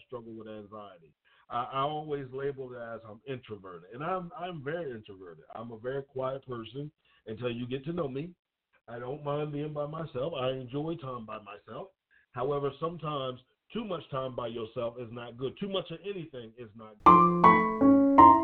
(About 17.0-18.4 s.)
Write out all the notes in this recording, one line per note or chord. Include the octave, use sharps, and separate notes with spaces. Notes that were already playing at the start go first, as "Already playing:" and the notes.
F3 C6 D6
A3 B5 C#6
C#4
E4 A#5 C6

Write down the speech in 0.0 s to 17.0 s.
struggle with anxiety. I, I always label it as I'm introverted, and I'm I'm very introverted. I'm a very quiet person until you get to know me. I don't mind being by myself. I enjoy time by myself. However, sometimes too much time by yourself is not good. Too much of anything is not